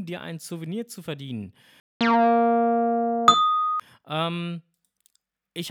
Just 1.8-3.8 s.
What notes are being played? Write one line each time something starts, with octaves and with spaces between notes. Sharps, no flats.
A#3
D#6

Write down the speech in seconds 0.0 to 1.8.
dir ein Souvenir zu verdienen.